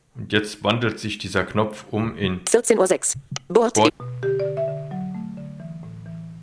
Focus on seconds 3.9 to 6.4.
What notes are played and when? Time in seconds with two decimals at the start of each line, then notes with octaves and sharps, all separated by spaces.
4.00 B2
4.23 D3 G4
4.40 D5
4.46 D3
4.57 E5
4.68 D3
4.91 F#3
5.15 A3
5.37 D3
5.60 E3
5.83 A2
6.06 E3